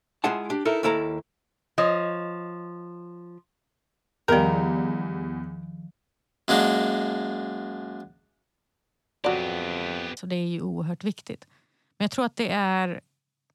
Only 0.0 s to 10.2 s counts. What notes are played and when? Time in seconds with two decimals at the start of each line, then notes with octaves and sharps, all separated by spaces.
0.24 G#3 E4 F4 G#4 F#5 A5
0.50 D4 G4
0.65 D#4 E4 A4 A#4
0.83 D#2 A#3 E4 A4 A#5
1.78 F3 C#5 D#5
4.28 E2 D#3 F3 G3 G4 A#4
6.48 F#2 G#3 A#3 D4
9.24 F2 F#3 B3 G4 D5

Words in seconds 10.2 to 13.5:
Så det är ju oerhört viktigt. Men jag tror att det är,